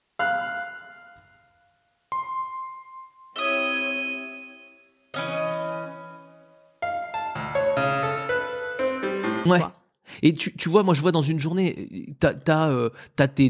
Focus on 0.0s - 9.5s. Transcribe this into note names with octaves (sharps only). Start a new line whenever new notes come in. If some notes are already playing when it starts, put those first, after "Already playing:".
F5 F6 F#6
C6
C4 E4 G4 C#5 E5 D#6 D#7 G7
E3 C#4 D#5
F5
A5
D2
C#5
C#3
A4
B4
C4
G3
A2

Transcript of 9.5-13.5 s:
Ouais. Quoi. Et tu, tu vois, moi, je vois dans une journée, t'as, t'as, euh, t'as tes